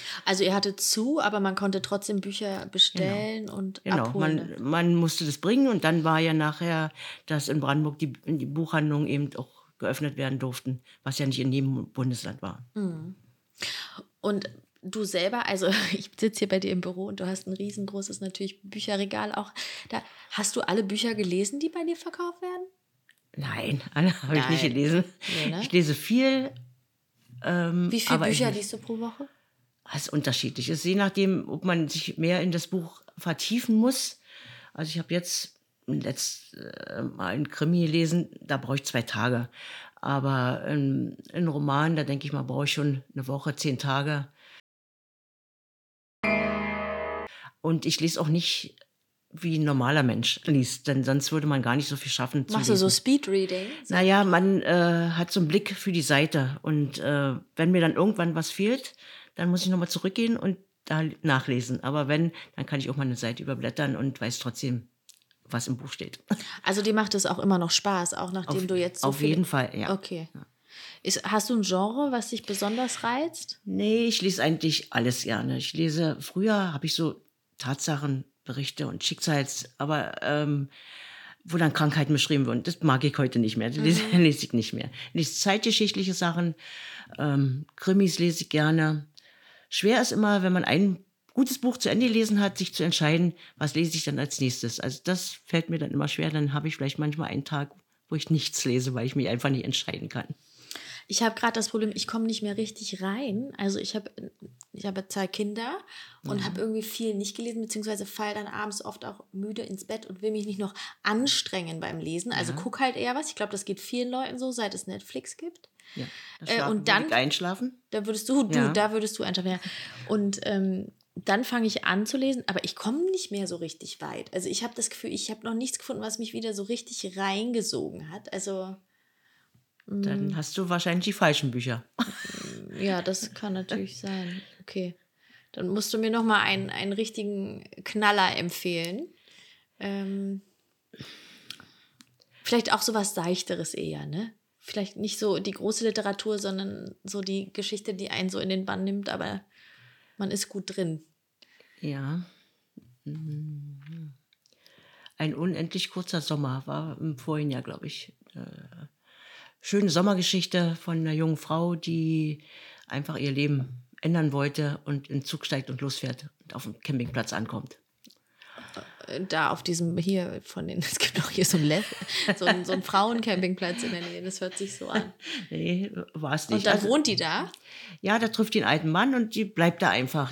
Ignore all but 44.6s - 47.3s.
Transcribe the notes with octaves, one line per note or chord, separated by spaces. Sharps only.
D#2 G#3 E5 C7 D7 D#7